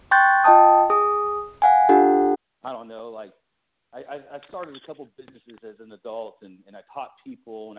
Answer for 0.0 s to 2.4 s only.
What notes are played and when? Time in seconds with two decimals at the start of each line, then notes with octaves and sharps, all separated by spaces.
0.11 G5 C6 C#6 F#6 G6 A6
0.44 F4 D#5 G5 A5 D#6
0.90 G#4 D#6
1.62 F5 F#5 G#5
1.89 D4 F4 G4 A4 F#5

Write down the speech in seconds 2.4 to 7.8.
I don't know like I, I started a couple businesses as an adult and, and I taught people and